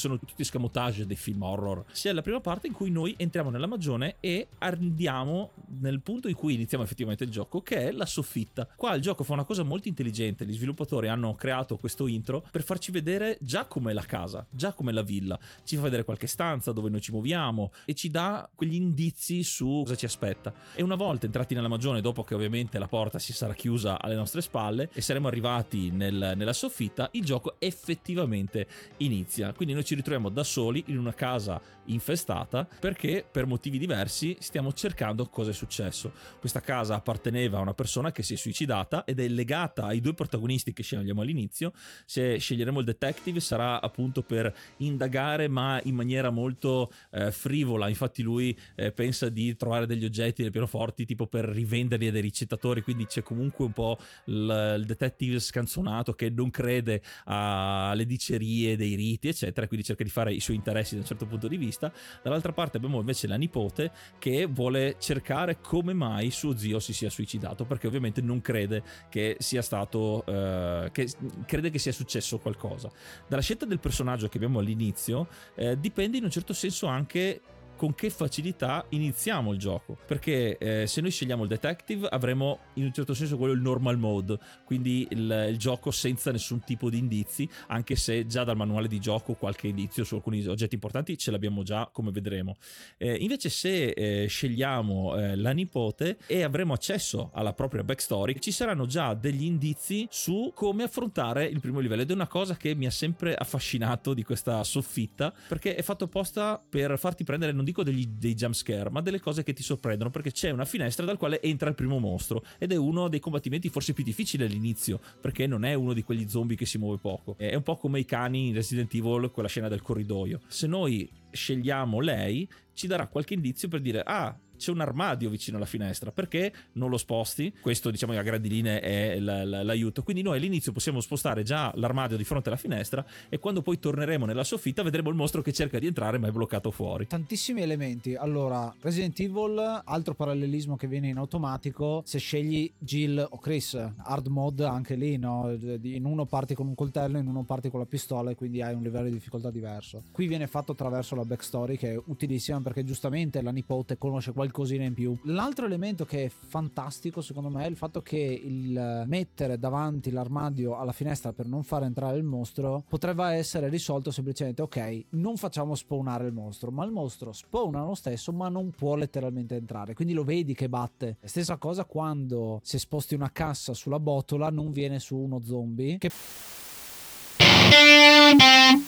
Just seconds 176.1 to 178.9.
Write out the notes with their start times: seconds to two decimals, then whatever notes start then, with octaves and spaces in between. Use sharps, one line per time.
177.40 F#2 A#2
177.71 D4
178.39 C4